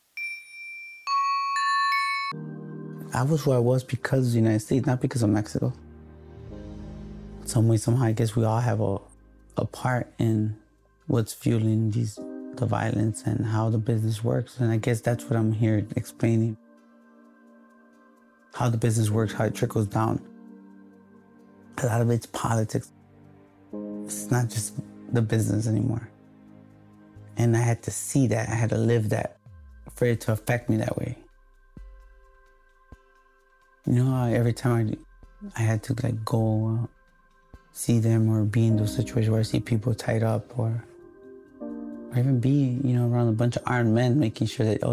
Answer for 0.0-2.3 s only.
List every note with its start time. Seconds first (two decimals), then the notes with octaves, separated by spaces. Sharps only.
0.17 D7
1.07 C#6
1.56 A6
1.92 C#7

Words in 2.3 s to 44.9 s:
I was who I was because of the United States, not because of Mexico. Some way, somehow, I guess we all have a, a part in what's fueling these the violence and how the business works. And I guess that's what I'm here explaining. How the business works, how it trickles down. A lot of it's politics. It's not just the business anymore. And I had to see that. I had to live that for it to affect me that way. You know, every time I, I had to like go see them or be in those situations where I see people tied up or, or even be, you know, around a bunch of armed men making sure that, oh,